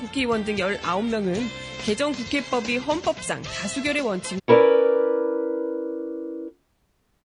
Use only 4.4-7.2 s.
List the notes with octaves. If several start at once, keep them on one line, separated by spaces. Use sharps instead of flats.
C#4 E4 A#4 B4 D5